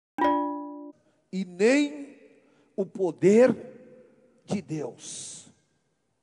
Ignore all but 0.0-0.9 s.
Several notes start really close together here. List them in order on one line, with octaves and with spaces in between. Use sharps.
D4 F4 D5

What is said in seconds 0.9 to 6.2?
e nem o poder de Deus.